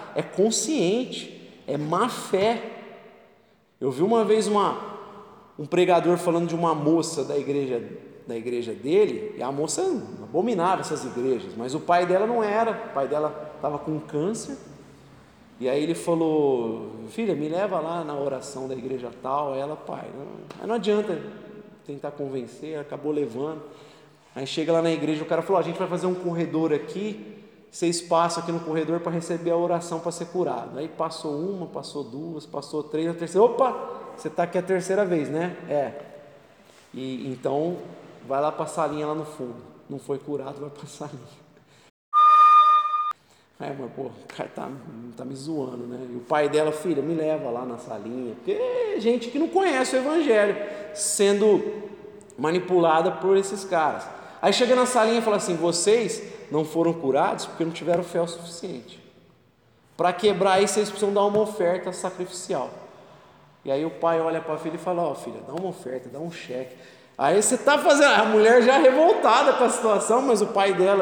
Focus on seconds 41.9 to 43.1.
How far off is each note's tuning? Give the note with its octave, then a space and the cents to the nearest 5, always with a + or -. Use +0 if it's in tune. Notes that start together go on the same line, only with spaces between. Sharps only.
D#6 -40